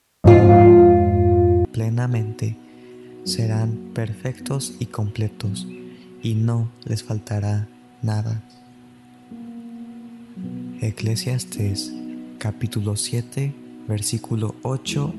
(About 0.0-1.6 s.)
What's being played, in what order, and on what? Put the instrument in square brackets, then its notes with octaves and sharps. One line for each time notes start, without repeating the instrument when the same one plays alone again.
[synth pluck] F2 G#2 F4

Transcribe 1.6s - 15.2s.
plenamente, serán perfectos y completos y no les faltará nada. Eclesiastes capítulo 7 versículo 8